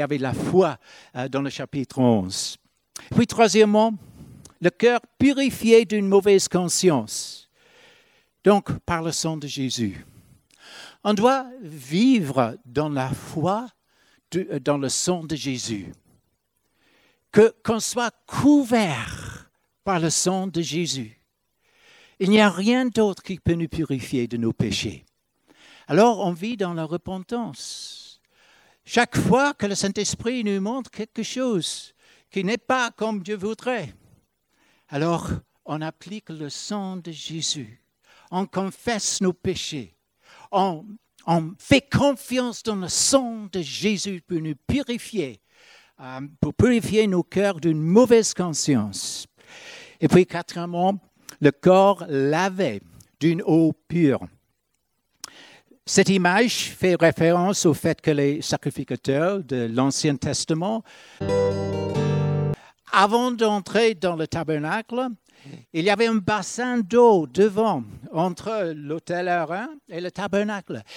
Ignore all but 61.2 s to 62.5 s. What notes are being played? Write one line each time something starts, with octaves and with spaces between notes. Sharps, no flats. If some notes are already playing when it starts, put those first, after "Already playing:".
Already playing: G2 D#3 G3
B4
B4
A#4
A#4
G2 D3 G3 A#3 A4